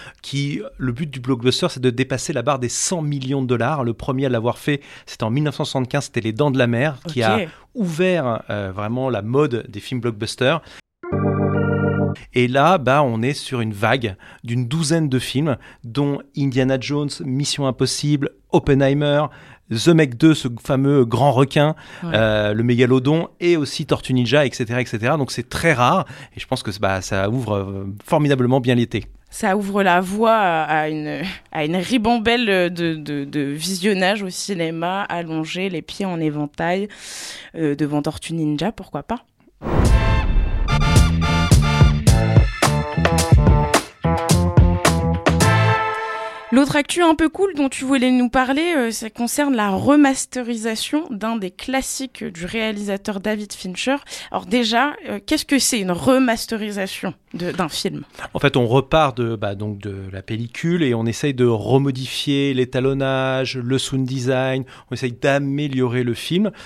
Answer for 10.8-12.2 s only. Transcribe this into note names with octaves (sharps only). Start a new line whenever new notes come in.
F4
G2 D3 G3 A#3 G4
A#4